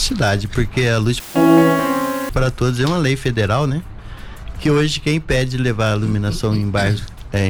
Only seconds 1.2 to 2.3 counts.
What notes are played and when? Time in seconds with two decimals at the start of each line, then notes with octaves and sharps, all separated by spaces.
1.36 E3 C#4
1.57 C#4
1.79 C4